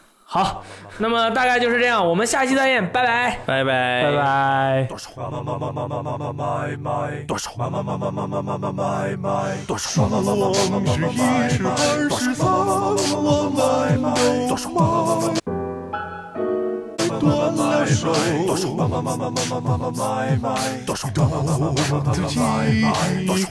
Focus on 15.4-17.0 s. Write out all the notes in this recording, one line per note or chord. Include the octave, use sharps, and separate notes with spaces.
F2 G4 B4
G#5 E6 F#6
A3 A#3 D#4 F#4 D#5 E5